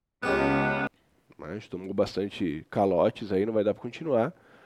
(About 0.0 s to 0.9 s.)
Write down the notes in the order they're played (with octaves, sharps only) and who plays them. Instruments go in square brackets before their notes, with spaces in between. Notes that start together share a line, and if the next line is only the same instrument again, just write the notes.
[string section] C#2 [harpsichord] G#3 G4 F#5 [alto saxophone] B3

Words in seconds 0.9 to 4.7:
Mas a gente tomou bastante calotes aí, não vai dar para continuar.